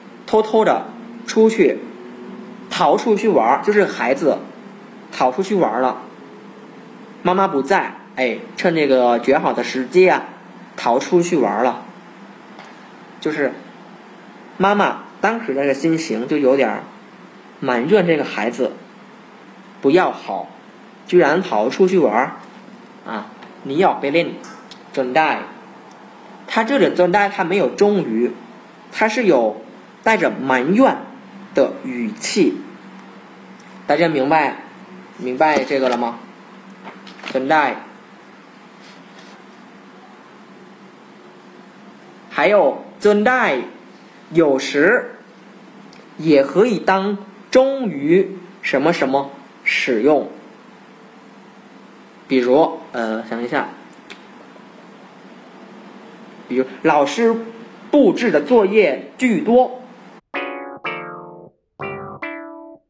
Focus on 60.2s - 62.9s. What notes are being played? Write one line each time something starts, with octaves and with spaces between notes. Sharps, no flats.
C#4 D4 F4 F#4 G#4 B4
D#3 F3 A#3 A4 A#4 D5
G1 C#2 G4
D4 E4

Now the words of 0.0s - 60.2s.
偷偷的出去，逃出去玩，就是孩子逃出去玩了。妈妈不在，哎，趁这个绝好的时机啊，逃出去玩了。就是妈妈。当时那个心情就有点埋怨这个孩子不要好，居然跑出去玩儿啊！你要被练准带，他这里准带他没有忠于，他是有带着埋怨的语气，大家明白明白这个了吗？准带，还有准带。有时也可以当终于什么什么使用，比如呃，想一下，比如老师布置的作业巨多，